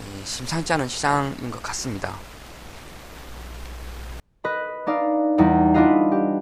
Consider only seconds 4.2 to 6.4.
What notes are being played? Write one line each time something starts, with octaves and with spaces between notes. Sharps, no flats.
B4 D#5 B5
D4 D#4 D5 F5
E2 G3 D#4 E4
D4 E4 F4 B4 D#5 F5
G4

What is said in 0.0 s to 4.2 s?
예, 심상치 않은 시장인 것 같습니다.